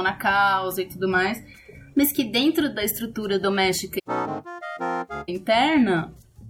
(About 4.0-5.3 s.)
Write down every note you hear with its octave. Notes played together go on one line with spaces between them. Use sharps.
B2 F#3 B3 C#4 D#4 A4
G#2 D3 D#3 G#3 A3 C4
F4
D#5 F5
F3 C4 F4 A#4
D2 G#4 F5